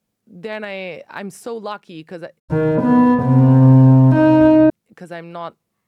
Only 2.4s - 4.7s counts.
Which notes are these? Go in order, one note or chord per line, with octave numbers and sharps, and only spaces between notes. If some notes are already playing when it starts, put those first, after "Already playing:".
D#3
B3
C3
D#4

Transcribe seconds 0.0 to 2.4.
then I I'm so lucky because